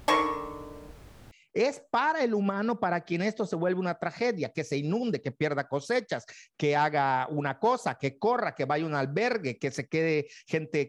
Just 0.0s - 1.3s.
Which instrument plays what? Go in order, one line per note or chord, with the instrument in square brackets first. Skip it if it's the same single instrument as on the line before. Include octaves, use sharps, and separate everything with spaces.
[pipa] D3 D#3 C#6